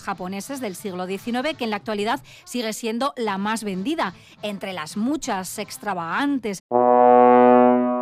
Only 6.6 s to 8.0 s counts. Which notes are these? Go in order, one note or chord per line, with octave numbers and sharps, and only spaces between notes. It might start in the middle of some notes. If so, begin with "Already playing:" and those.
B2